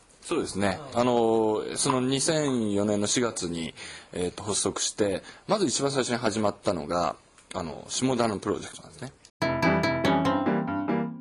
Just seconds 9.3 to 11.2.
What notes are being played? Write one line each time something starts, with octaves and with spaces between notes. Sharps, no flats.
F1 E4
F2 E3 G3 E4
F1 E4
F2 E3 G3 C#4
G2 C4
E3 G3 A#3
G2
E3 G3 A#3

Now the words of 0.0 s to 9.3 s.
そうですね。あの、その2004年の4月に、えーと発足して、まず一番最初に始まったのが、あの、下田のプロジェクトなんですね。